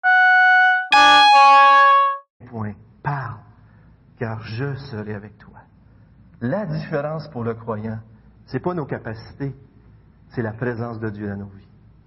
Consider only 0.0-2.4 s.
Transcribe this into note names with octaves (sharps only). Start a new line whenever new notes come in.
F#5
D4 G#5
C#5